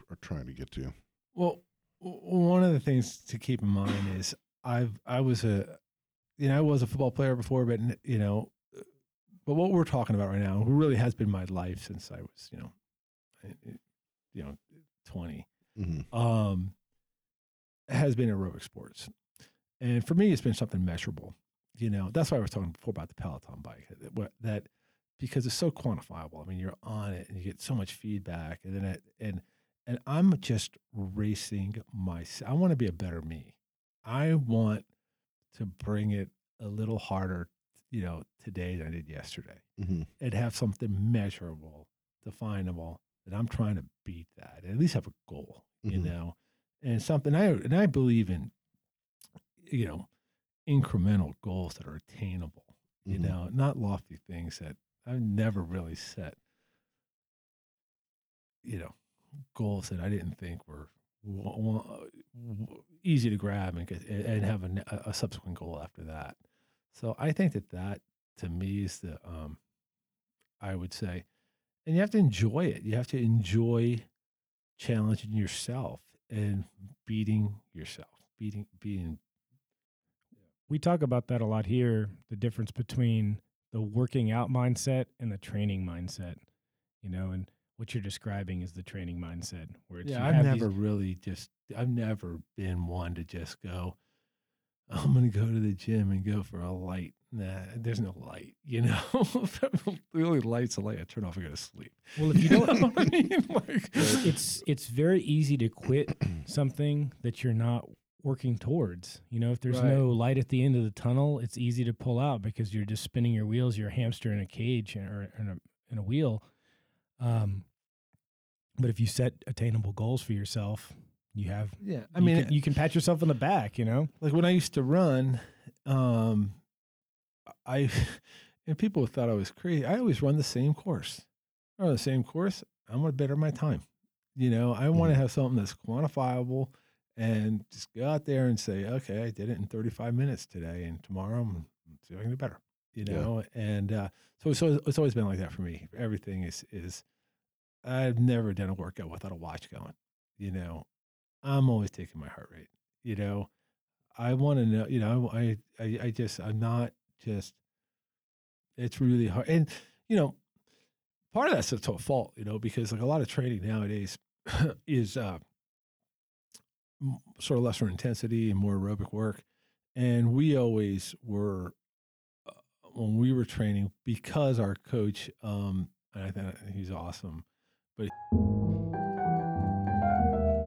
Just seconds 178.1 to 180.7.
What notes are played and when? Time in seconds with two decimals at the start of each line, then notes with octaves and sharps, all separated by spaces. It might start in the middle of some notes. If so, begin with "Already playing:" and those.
Already playing: G#5
178.32 G#1
178.62 E3
178.93 G3 G5
179.17 F#5
179.25 E3
179.40 G5
179.55 G2
179.64 G5
179.87 E1 G5
180.02 F5
180.10 F#5
180.18 D#2
180.33 E5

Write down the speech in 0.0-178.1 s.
are trying to get to. Well, one of the things to keep in mind is I've I was a you know I was a football player before, but you know, but what we're talking about right now who really has been my life since I was you know, you know, twenty. Mm-hmm. Um, has been aerobic sports, and for me, it's been something measurable. You know, that's why I was talking before about the Peloton bike. That, that because it's so quantifiable. I mean, you're on it and you get so much feedback, and then it, and and I'm just racing myself. I want to be a better me. I want to bring it a little harder, you know, today than I did yesterday, Mm-hmm. and have something measurable, definable that I'm trying to beat that, and at least have a goal, you Mhm. know, and something I and I believe in, you know, incremental goals that are attainable, you Mhm. know, not lofty things that I've never really set, you know, goals that I didn't think were w- w- w- easy to grab and get and have a, a subsequent goal after that. So I think that that to me is the um, I would say, and you have to enjoy it. You have to enjoy challenging yourself and beating yourself, beating beating. we talk about that a lot here the difference between the working out mindset and the training mindset you know and what you're describing is the training mindset where it's yeah. I've have never these- really just I've never been one to just go. I'm going to go to the gym and go for a light. Nah, there's no light. You know, the only light's a light I turn off and go to sleep. well if you don't know what I mean? Like, it's it's very easy to quit something that you're not working towards you know if there's Right. no light at the end of the tunnel it's easy to pull out because you're just spinning your wheels you're a hamster in a cage or in a, in a wheel um but if you set attainable goals for yourself you have yeah, I I mean you can, you can pat yourself on the back you know like when I used to run, um, I and people thought I was crazy. I always run the same course. I run the same course. I'm to better my time. You know, I want to have something that's quantifiable and just go out there and say, okay, I did it in 35 minutes today, and tomorrow I'm see if I can do better. You Yeah. know, and uh, so so it's always been like that for me. Everything is is I've never done a workout without a watch going. You know, I'm always taking my heart rate. You know, I want to know. You know, I, I I just I'm not just. It's really hard, and you know, part of that's a fault, you know, because like a lot of training nowadays is uh, sort of lesser intensity and more aerobic work. And we always were, uh, when we were training, because our coach, um, and I think he's awesome, but